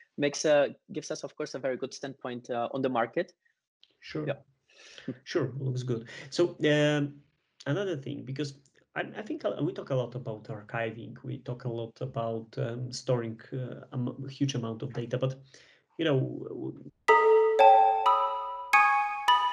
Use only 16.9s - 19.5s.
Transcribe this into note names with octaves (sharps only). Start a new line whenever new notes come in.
A4 A#5 D#6 B6
C#5 G5 A5
B5 D#6 E6
G#5 C#6 D#6 G#6 C#7 D#7
B5 D#6 A6 F#7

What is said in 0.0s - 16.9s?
makes a gives us, of course, a very good standpoint uh, on the market. Sure. Yeah. sure. Looks good. So um, another thing, because I, I, think we talk a lot about archiving. We talk a lot about um, storing uh, a huge amount of data, but you know,